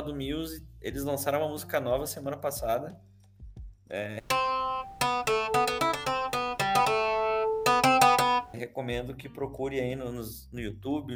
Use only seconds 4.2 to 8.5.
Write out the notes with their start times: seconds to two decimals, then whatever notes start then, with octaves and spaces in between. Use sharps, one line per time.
4.30 C4
5.01 B3
5.27 A3
5.54 B3
5.67 B3
5.81 E4
5.93 D4
6.06 C4
6.33 B3
6.60 G3
6.75 B3
6.86 A3
7.66 B3
7.84 C4
8.01 B3
8.19 B3